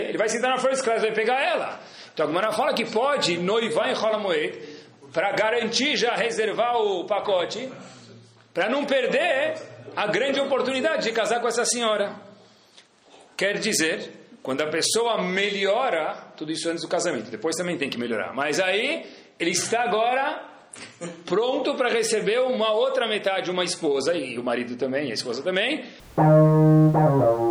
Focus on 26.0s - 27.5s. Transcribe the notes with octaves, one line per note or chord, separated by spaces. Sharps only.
D#3
D#3
C#3
A#2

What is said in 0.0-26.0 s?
Ele vai sentar na first class, vai pegar ela. Então a Gemara fala que pode noivar em Holamoed para garantir já reservar o pacote para não perder a grande oportunidade de casar com essa senhora. Quer dizer, quando a pessoa melhora, tudo isso antes do casamento, depois também tem que melhorar. Mas aí ele está agora pronto para receber uma outra metade, uma esposa e o marido também, a esposa também,